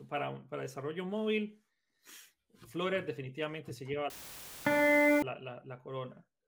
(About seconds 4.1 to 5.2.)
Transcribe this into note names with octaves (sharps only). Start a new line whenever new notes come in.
D4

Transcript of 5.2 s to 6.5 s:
la, la, la, corona.